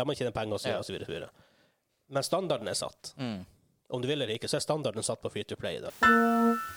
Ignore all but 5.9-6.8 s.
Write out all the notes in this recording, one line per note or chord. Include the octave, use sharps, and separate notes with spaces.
A#3 E6 F#6 A6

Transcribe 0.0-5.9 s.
De må tjene penger og så Ja. videre. Men standarden er satt. Om du vil eller ikke, så er standarden satt på free to play i dag.